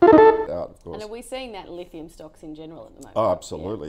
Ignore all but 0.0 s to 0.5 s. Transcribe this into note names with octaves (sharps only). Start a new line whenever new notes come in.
F4
A4
D#4
A4